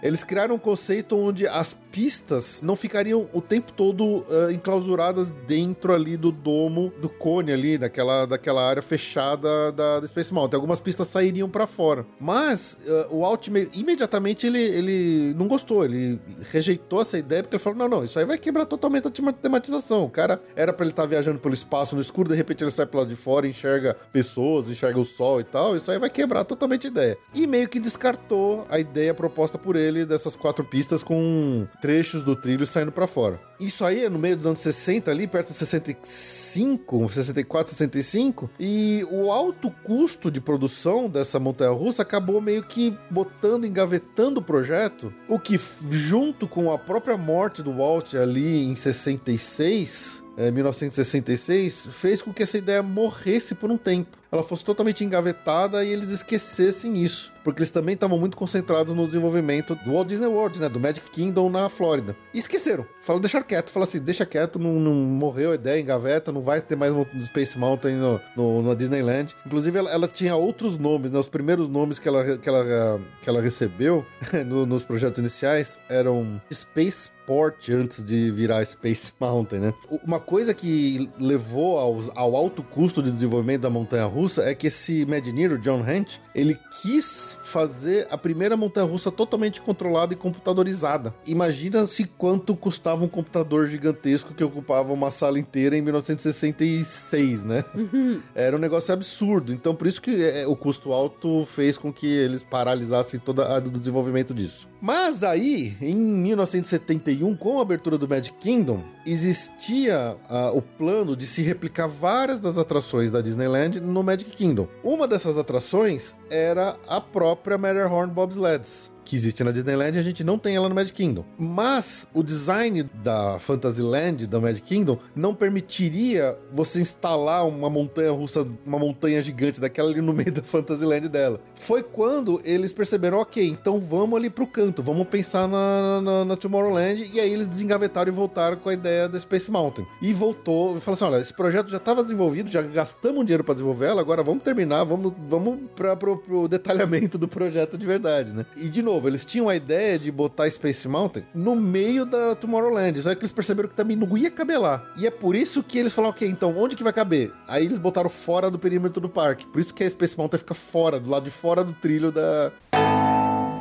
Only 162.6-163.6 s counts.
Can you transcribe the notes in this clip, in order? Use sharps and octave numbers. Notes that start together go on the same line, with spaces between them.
G#1 B3 A4